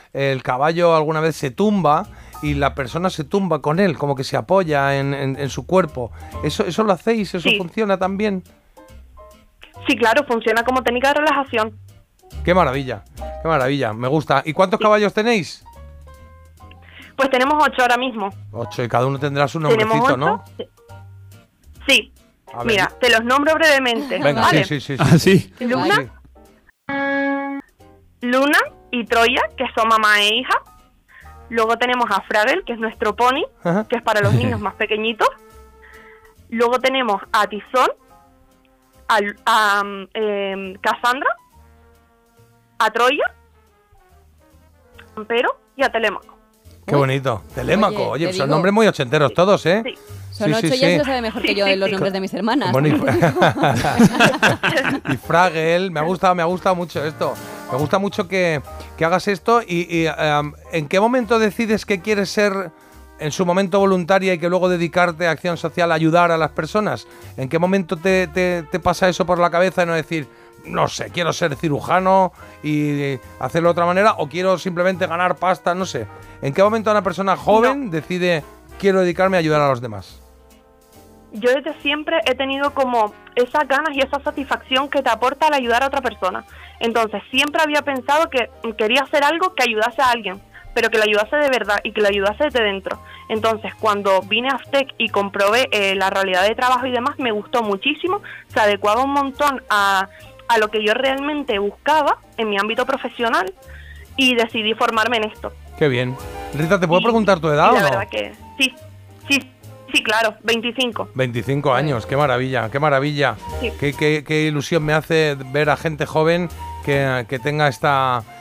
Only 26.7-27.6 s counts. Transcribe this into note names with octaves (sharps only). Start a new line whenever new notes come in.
C#4